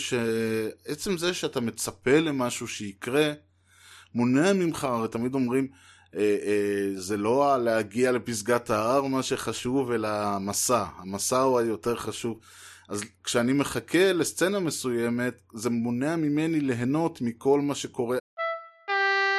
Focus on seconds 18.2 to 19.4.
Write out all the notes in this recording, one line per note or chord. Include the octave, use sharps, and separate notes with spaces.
E5
G4